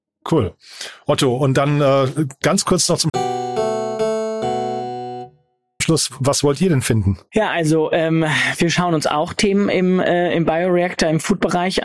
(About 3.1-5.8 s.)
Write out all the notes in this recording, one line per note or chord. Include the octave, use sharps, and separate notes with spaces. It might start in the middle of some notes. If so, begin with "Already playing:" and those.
B2 G4
A3
A3
B2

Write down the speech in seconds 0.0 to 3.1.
Cool. Otto, und dann äh, ganz kurz noch zum